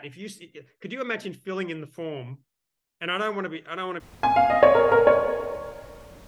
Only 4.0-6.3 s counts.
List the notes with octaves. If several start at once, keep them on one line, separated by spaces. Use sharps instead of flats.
G#5
F5
D#5
C#5
A#4
A#4
C#5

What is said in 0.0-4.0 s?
if you could you imagine filling in the form? And I don't want to be I don't want to